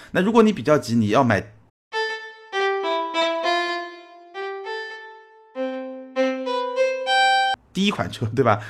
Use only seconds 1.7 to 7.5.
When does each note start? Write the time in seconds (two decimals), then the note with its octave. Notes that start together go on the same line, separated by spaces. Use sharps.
1.93 A4
2.53 G4
2.83 E4
3.14 E4
3.43 F4
4.35 G4
4.65 A4
5.56 C4
6.16 C4
6.46 B4
6.76 C5
7.07 G5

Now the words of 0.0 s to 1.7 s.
那如果你比较急，你要买